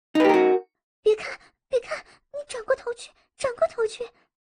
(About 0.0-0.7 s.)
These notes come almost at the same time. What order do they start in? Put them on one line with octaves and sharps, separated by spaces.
D#4 B4 G4 A#4 F#4